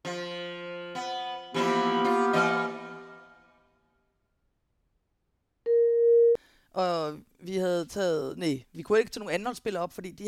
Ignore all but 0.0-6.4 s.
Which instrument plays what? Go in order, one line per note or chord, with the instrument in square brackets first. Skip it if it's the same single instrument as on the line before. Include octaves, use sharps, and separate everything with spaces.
[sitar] F3
B3
[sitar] E3 F3 E4 [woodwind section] A#3 B3 G4
[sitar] F4
E3 D#5
[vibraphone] A#4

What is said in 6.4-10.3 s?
Og vi havde taget, nej, vi kunne ikke tage nogle andre spillere op, fordi de